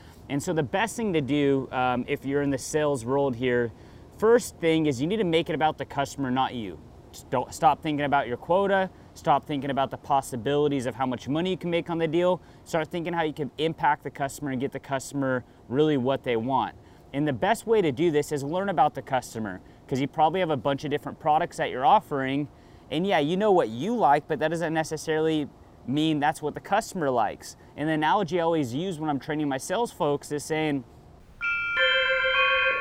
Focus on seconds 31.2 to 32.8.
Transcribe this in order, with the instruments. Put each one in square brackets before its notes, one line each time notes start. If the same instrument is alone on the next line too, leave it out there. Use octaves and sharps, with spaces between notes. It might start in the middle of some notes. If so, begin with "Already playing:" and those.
[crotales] F6 D7 E7
[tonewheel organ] C5 [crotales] A6 G7
[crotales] C#6 D#7